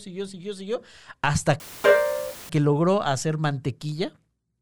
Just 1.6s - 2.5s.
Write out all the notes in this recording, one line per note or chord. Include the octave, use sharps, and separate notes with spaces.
A#4 C5 D5